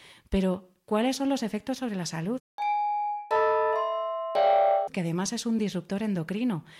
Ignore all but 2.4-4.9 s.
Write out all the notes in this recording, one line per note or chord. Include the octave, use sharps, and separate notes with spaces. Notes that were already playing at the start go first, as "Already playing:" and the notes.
G#5 D7
A4 D#5 A5 B5 E6 A6
E5 C6
G#4 C#5 D5 E5 F5 G5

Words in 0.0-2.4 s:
Pero ¿Cuáles son los efectos sobre la salud?